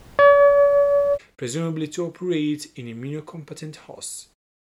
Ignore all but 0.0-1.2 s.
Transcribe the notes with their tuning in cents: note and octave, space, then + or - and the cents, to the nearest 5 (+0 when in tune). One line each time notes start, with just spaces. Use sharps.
C#5 +45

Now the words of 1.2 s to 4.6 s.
presumably to operate in immunocompetent hosts.